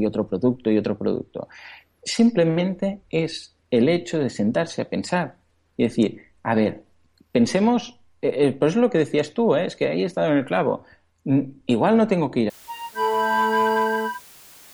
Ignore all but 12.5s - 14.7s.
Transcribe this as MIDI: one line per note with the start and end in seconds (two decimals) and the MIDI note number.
12.68 12.87 82
12.95 14.05 57
12.95 14.14 83
12.95 14.14 91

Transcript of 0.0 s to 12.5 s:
otro producto y otro producto. Simplemente es el hecho de sentarse a pensar y decir, a ver, pensemos, eh, por eso es lo que decías tú, eh, es que ahí he estado en el clavo. Mm, igual no tengo que ir